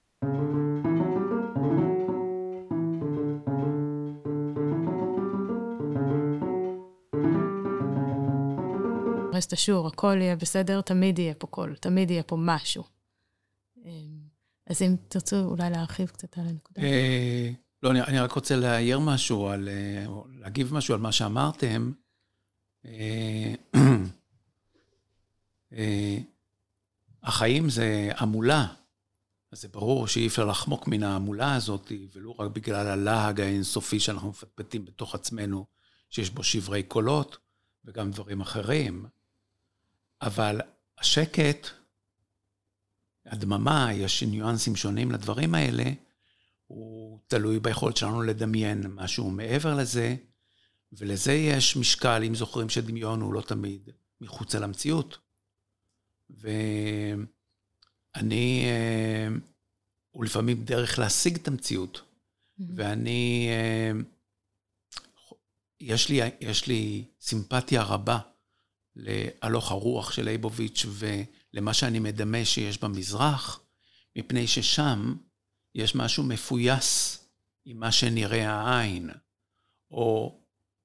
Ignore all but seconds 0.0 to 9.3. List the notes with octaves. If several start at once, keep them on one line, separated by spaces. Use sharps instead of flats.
C#3
D3
D3
E3
F#3
G3
A#3
C#3
D3
E3
F#3
F#3
E3
D3
D3
C#3
D3
D3
D3
E3
F#3
F#3
G3
G3
A#3
D3
C#3
D3
F#3
D3
E3
G3
G3
C#3
C#3
C#3
C#3
F#3
G3
A#3
G3
A#3
G3